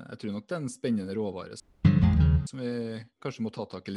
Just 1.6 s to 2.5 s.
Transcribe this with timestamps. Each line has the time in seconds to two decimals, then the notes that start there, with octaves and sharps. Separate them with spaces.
1.84 G2 D3 F3 F#3
2.01 A1 F2 G#3
2.16 D#2 C#3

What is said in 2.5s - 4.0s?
som vi kanskje må ta tak i